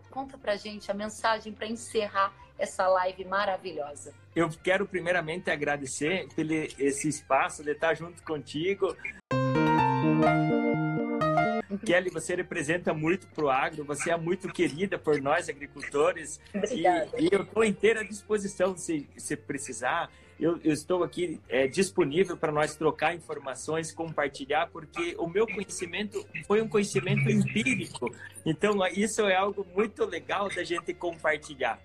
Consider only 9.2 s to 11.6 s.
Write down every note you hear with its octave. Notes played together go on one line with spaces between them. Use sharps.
C3 C5
D#3 A#3 D#4 A#4
A#5
C3 A5
D#3 A#3 D#4
D#5
D#3 F5
A#3 D4
D#3
A#3 D4
D#3 D#5
F5
A3